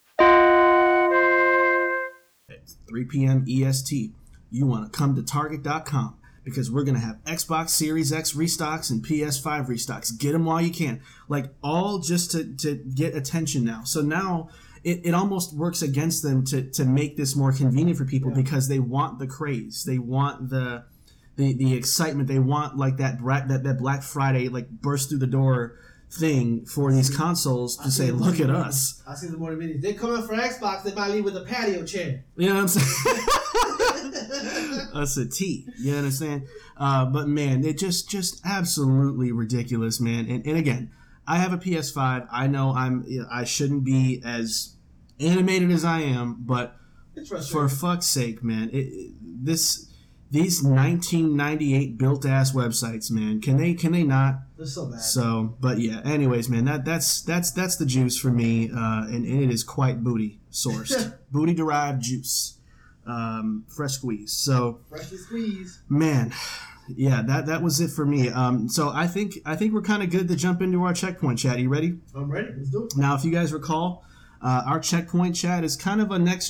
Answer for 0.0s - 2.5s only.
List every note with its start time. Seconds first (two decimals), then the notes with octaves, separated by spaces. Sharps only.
0.19 F4 D#5 F#5
1.10 C5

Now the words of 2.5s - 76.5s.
it's 3 p.m. EST. You want to come to target.com because we're going to have Xbox Series X restocks and PS5 restocks. Get them while you can. Like all just to, to get attention now. So now it, it almost works against them to, to make this more convenient for people because they want the craze. They want the the the excitement. They want like that bra- that that Black Friday like burst through the door thing for these consoles to say look at us. I see the morning meetings. They come in for Xbox, they might leave with a patio chair. you know what I'm saying? That's a T. You understand? Uh, but man it just just absolutely ridiculous man. And, and again I have a PS5 I know I'm I shouldn't be as animated as I am but for fuck's sake, man, it, it- this these 1998 built ass websites, man, can they can they not? They're so bad. So, but yeah. Anyways, man, that that's that's that's the juice for me, uh, and, and it is quite booty sourced, booty derived juice, um, fresh squeeze. So, fresh squeeze, man, yeah, that that was it for me. Um, so I think I think we're kind of good to jump into our checkpoint chat. You ready? I'm ready. Let's do it. Now, if you guys recall, uh, our checkpoint chat is kind of a next